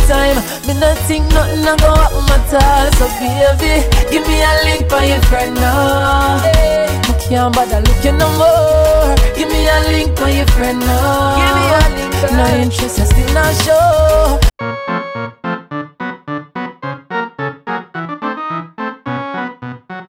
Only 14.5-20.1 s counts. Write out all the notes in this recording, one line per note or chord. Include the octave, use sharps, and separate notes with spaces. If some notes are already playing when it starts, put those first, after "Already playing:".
A#2 C#5
F3 A3 C4
A#2
F3 A3 C4
D3
F#3 B3
D3
F#3 B3
C#3 C5
F#3 A#3 A#4
C#3 A4
F#3 A#3 G#4
E3 F#4
D4
A3 C4 D4
D#4
E3
A3 C4
B2 C#4
F#3 B3
B2
F#3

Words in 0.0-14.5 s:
time. Me not think nothing a go happen at all So baby, give me a link by your friend now. I can't bother looking no more. Give me a link by your friend now. Give me a link No interest, I still not sure.